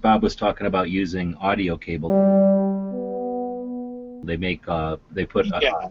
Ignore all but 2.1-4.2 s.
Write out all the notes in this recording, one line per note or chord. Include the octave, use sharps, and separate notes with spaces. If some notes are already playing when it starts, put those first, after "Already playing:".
Already playing: G3
B3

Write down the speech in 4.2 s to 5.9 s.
They make uh, they put uh, yeah.